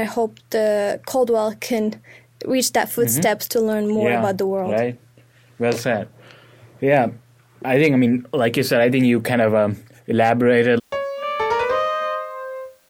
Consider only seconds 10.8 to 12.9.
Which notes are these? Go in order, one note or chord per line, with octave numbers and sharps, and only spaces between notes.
C#5
D5
A4
A#4
B4
C5 D#5